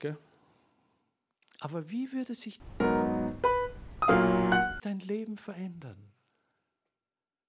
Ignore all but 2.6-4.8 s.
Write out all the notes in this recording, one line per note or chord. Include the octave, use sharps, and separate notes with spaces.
G#2 F#3 B3 D#4 A#4 A#5
B4 B5
D#6
B1 A#2 F#3 A#3 F5 F6
F#5 F#6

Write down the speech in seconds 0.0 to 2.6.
gell? Aber wie würde sich